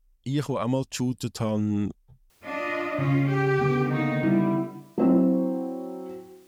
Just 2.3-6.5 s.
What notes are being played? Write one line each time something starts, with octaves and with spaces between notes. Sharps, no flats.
D4 F4 D#5
C#3 C#4 F4
G4
D3 B3
D#3 A#3 D#4
G3 E4
F#3 C4 E4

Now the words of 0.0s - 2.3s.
ich, der auch mal geshootet habe,